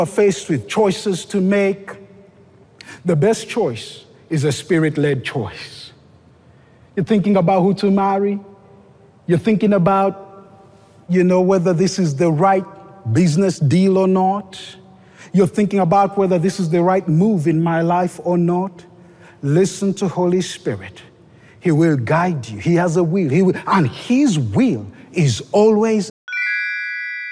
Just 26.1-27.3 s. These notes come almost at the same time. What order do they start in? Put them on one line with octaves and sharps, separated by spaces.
F#6 D7 B6 C7 G#6